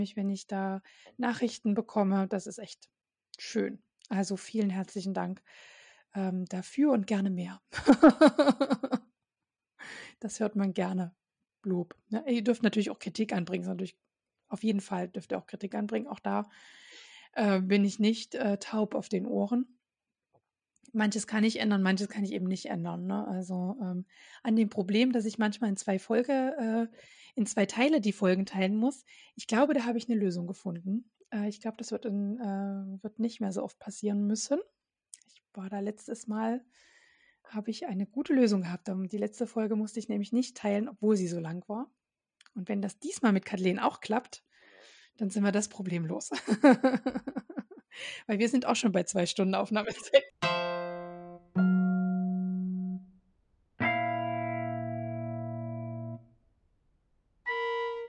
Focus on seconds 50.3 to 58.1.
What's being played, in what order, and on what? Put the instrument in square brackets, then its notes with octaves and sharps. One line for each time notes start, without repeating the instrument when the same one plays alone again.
[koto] F3 C5 E5
[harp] F#3 F5
[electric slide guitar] A#2 E4 A4 F5
[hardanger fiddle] A#4 [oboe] B5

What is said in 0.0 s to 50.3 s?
mich, wenn ich da Nachrichten bekomme. Das ist echt schön. Also vielen herzlichen Dank ähm, dafür und gerne mehr. das hört man gerne. Lob. Ja, ne? ihr dürft natürlich auch Kritik anbringen. Natürlich, auf jeden Fall dürft ihr auch Kritik anbringen. Auch da äh, bin ich nicht äh, taub auf den Ohren manches kann ich ändern, manches kann ich eben nicht ändern. Ne? Also ähm, an dem Problem, dass ich manchmal in zwei Folge, äh, in zwei Teile die Folgen teilen muss, ich glaube, da habe ich eine Lösung gefunden. Äh, ich glaube, das wird, in, äh, wird nicht mehr so oft passieren müssen. Ich war da letztes Mal, habe ich eine gute Lösung gehabt. Die letzte Folge musste ich nämlich nicht teilen, obwohl sie so lang war. Und wenn das diesmal mit Kathleen auch klappt, Dann sind wir das Problem los. Weil wir sind auch schon bei zwei Stunden Aufnahmezeit,